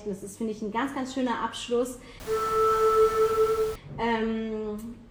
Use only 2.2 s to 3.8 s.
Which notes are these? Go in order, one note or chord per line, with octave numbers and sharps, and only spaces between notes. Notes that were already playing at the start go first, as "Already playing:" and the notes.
A4